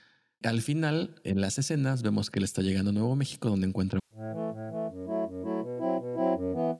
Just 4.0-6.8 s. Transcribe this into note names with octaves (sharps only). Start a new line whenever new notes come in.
A2
E3 A3
A2
E3 A3
F#2
F#3 A3 E4
F#2
F#3 A3 E4
B2
F#3 C4 E4
B2
F#3 C4 E4
F#2
E3 B3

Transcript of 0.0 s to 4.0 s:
Al final, en las escenas, vemos que él está llegando a Nuevo México donde encuentra